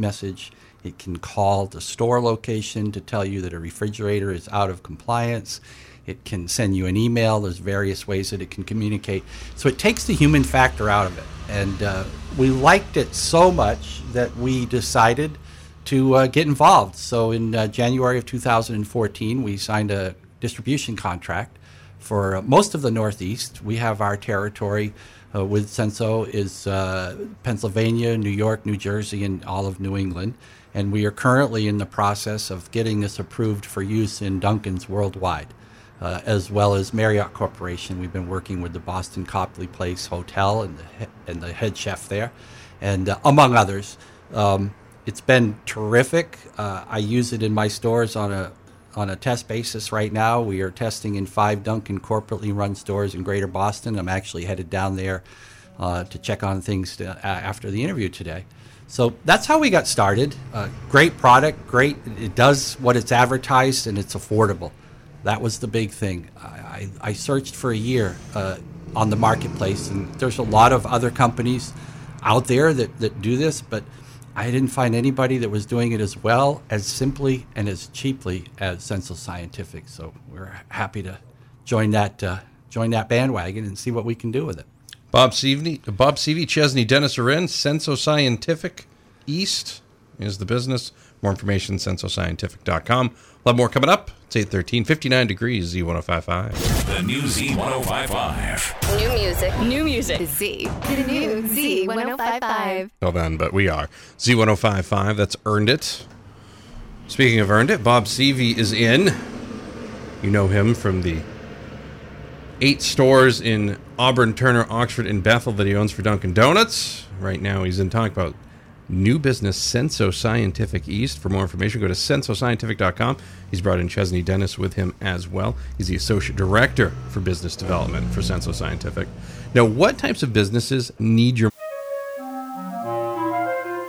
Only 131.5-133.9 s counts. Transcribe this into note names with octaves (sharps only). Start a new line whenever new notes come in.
D#5
C#5
C#5
C4
C4
F#3
A#3
A#2
E4
F5
C5
F4